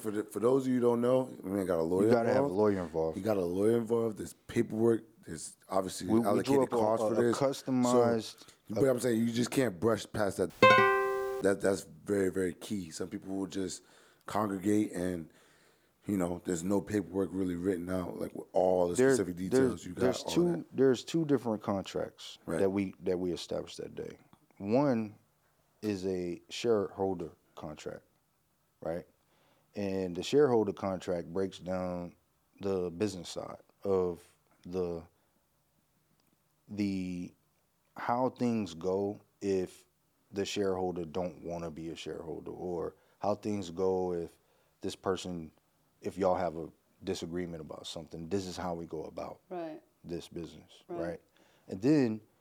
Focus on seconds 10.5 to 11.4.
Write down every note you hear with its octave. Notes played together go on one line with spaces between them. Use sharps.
C5
F#5
G4